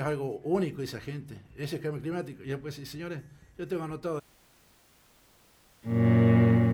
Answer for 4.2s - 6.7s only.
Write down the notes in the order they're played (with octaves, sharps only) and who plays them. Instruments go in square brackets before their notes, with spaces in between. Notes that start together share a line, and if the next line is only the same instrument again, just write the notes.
[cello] F#2 A#2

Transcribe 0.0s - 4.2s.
algo único, esa gente. Ese es cambio climático. Y yo pues, señores, yo tengo anotado